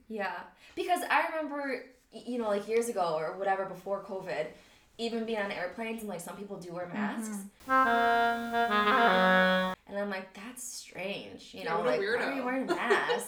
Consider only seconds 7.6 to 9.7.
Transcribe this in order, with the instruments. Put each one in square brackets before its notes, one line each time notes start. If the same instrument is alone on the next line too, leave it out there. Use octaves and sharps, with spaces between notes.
[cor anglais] C4
A#3
A#3
G#3
G#3
C4
A#3
F#3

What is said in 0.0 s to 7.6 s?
Yeah, because I remember, y- you know, like years ago or whatever before COVID, even being on airplanes and like some people do wear masks, mm-hmm.